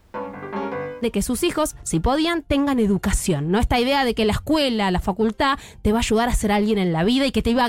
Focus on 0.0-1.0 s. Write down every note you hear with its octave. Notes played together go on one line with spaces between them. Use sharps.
G2 G3 C#4 B4
G1
G4
G2 G3 C#4 G#4
A#4
G1 B4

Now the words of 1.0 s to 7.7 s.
de que sus hijos, si podían, tengan educación, ¿no? Esta idea de que la escuela, la facultad, te va a ayudar a ser alguien en la vida y que te iba a